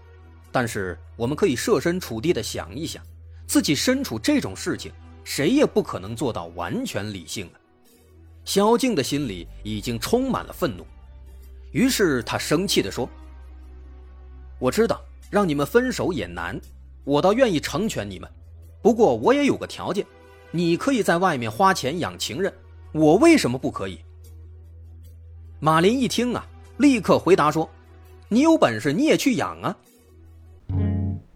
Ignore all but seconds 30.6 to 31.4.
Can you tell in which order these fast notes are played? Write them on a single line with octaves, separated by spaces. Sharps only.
F#2 D3 G#3 F3